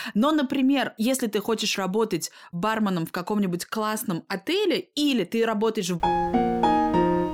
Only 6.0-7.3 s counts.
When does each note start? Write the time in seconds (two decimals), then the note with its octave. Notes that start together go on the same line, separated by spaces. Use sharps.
6.03 F3 G#5
6.33 A#3 F#5
6.63 D#4 G#5
6.94 F3 A#5